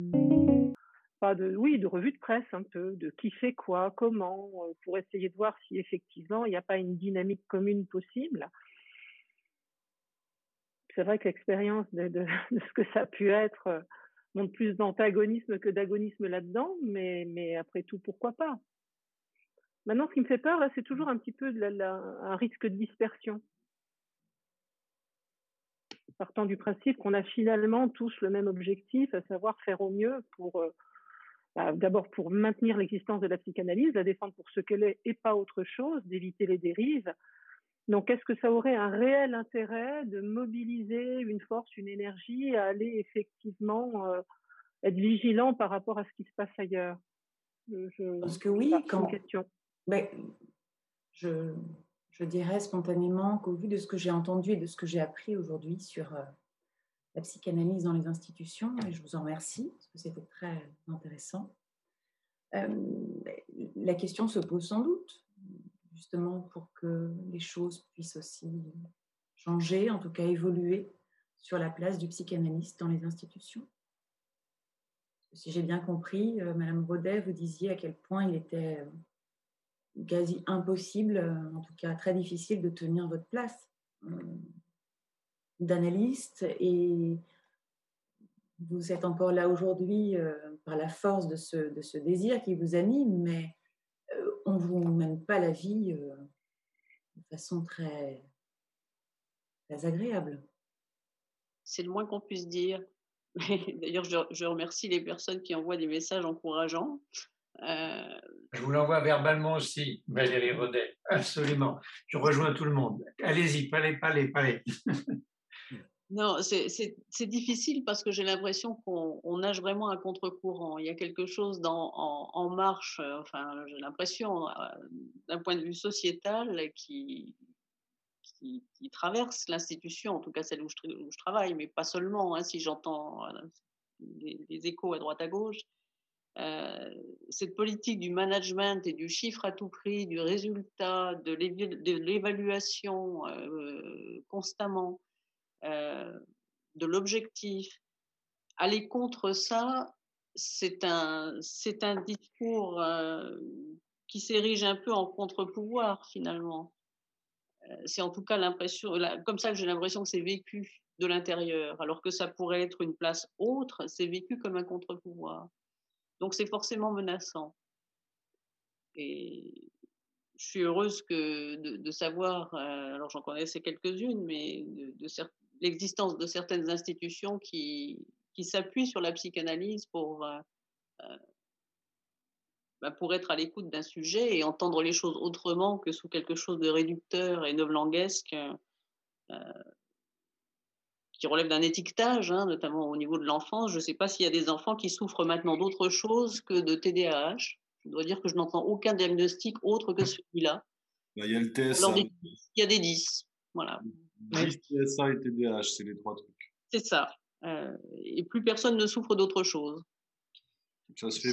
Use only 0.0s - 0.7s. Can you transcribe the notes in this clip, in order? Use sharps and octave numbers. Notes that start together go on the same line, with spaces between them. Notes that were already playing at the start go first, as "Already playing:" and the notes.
Already playing: F3
D3 C4 D4
C#4 D#4
F#2
B3 C#4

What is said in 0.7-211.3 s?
pas de, oui, de revue de presse un peu, de qui fait quoi, comment, euh, pour essayer de voir si effectivement il n'y a pas une dynamique commune possible. C'est vrai que l'expérience de, ce que ça a pu être euh, montre plus d'antagonisme que d'agonisme là-dedans, mais, après tout, pourquoi pas? Maintenant, ce qui me fait peur, c'est toujours un petit peu un risque de dispersion. Partant du principe qu'on a finalement tous le même objectif, à savoir faire au mieux pour euh, bah, d'abord pour maintenir l'existence de la psychanalyse, la défendre pour ce qu'elle est et pas autre chose, d'éviter les dérives. Donc, est-ce que ça aurait un réel intérêt de mobiliser une force, une énergie à aller effectivement euh, être vigilant par rapport à ce qui se passe ailleurs? Je, Parce que oui, quand... question. Ben, je, je, dirais spontanément qu'au vu de ce que j'ai entendu et de ce que j'ai appris aujourd'hui sur euh, la psychanalyse dans les institutions, et je vous en remercie, parce que c'était très intéressant. Euh, la question se pose sans doute, justement pour que les choses puissent aussi changer, en tout cas évoluer sur la place du psychanalyste dans les institutions. Si j'ai bien compris, euh, Madame Rodet, vous disiez à quel point il était euh, quasi impossible, en tout cas très difficile, de tenir votre place d'analyste et vous êtes encore là aujourd'hui euh, par la force de ce, de ce, désir qui vous anime, mais euh, on ne vous mène pas la vie euh, de façon très, très agréable. C'est le moins qu'on puisse dire. D'ailleurs, je, je, remercie les personnes qui envoient des messages encourageants. Je vous l'envoie verbalement aussi, Valérie Rodet. Absolument. Je rejoins tout le monde. Allez-y, palais, palais, palais. Non, c'est difficile parce que j'ai l'impression qu'on nage vraiment à contre-courant. Il y a quelque chose en, marche, euh, enfin, j'ai l'impression, euh, d'un point de vue sociétal, qui, traverse l'institution, en tout cas celle où je, travaille, mais pas seulement, hein, si j'entends les, échos à droite à gauche. Euh, cette politique du management et du chiffre à tout prix, du résultat, de l'évaluation constamment, euh, de l'objectif. Aller contre ça, c'est un, c'est un discours euh, qui s'érige un peu en contre-pouvoir finalement. Euh, c'est en tout cas l'impression, comme ça que j'ai l'impression que c'est vécu de l'intérieur, alors que ça pourrait être une place autre, c'est vécu comme un contre-pouvoir. Donc c'est forcément menaçant. Et je suis heureuse que de, savoir, alors j'en connaissais quelques-unes, mais de, l'existence de certaines institutions qui, qui s'appuient sur la psychanalyse pour, euh, euh, bah, pour être à l'écoute d'un sujet et entendre les choses autrement que sous quelque chose de réducteur et novlanguesque qui relève d'un étiquetage, hein, notamment au niveau de l'enfance. Je ne sais pas s'il y a des enfants qui souffrent maintenant d'autre chose que de TDAH. Je dois dire que je n'entends aucun diagnostic autre que celui-là. Bah, il y a le TSA. il y a des 10. Voilà. 10 TSA et TDAH, c'est les trois trucs. C'est ça. Euh, et plus personne ne souffre d'autre chose. Ça se fait.